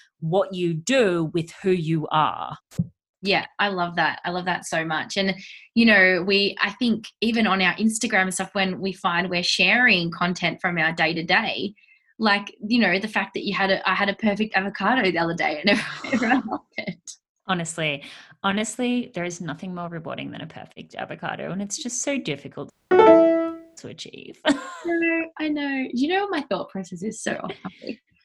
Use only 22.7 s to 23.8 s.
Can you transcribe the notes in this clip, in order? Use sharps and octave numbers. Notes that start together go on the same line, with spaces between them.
F#4
A4
E4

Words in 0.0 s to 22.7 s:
what you do with who you are. Yeah, I love that. I love that so much. And, you know, we, I think even on our Instagram and stuff, when we find we're sharing content from our day to day, like, you know, the fact that you had a, I had a perfect avocado the other day and everyone loved it. Honestly, honestly, there is nothing more rewarding than a perfect avocado, and it's just so difficult